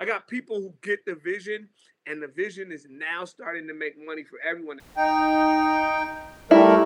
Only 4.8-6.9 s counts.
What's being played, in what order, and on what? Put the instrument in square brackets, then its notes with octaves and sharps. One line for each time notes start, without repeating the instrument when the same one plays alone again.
[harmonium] D#4 G5
[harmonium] G3 A3 A#4 [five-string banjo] E4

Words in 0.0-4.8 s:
got people who get the vision, and the vision is now starting to make money for everyone.